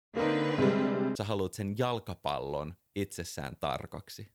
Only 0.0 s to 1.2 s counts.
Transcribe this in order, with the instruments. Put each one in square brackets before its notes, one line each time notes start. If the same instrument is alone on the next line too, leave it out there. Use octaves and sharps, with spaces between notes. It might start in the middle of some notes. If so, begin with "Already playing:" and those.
[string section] D3 C4 B4 [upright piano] A#3 D#4
[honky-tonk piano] C3 G3 [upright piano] G#3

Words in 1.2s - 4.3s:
sä haluat sen jalkapallon itsessään tarkaksi.